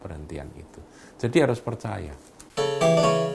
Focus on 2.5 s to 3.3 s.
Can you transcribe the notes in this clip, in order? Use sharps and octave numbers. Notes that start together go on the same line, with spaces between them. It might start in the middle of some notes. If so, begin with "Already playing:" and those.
C#3 A4
E3 G4
D4
C#3 C#4